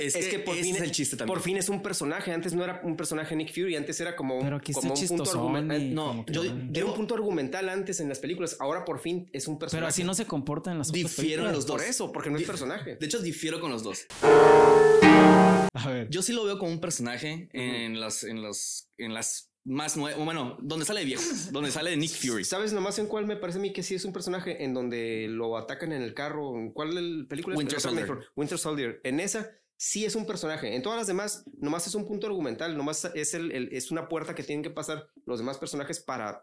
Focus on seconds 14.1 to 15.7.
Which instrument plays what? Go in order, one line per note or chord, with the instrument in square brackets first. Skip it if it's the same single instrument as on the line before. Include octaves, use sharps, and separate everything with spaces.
[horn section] A#2 D3 D#3 [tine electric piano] G#4 [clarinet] A4
[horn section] A2 D#3 [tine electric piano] F#3 [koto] D#4 G4 G#4